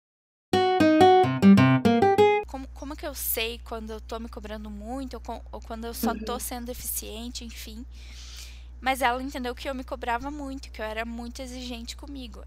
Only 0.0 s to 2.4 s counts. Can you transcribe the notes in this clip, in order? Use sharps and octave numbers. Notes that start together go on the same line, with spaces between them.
F#4
D#4
F#4
C3
G3
C3
A#3
G4
G#4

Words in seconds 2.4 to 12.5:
Como, como que eu sei quando eu tô me cobrando muito ou, com, ou quando eu só tô uhum. sendo eficiente, enfim. Mas ela entendeu que eu me cobrava muito, que eu era muito exigente comigo.